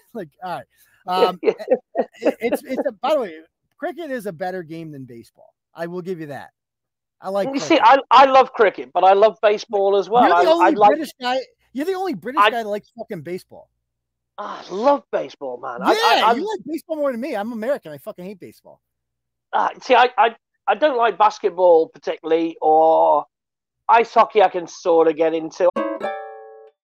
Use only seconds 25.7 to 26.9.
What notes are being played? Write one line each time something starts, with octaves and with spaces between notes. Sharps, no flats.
D#4 E4 C5 C#5
A4 C#5 D5 G5